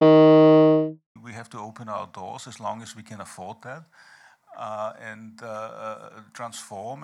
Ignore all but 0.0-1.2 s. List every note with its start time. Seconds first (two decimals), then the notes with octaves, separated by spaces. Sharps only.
0.02 D#3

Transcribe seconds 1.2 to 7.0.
we have to open our doors as long as we can afford that uh, and uh, uh, transform.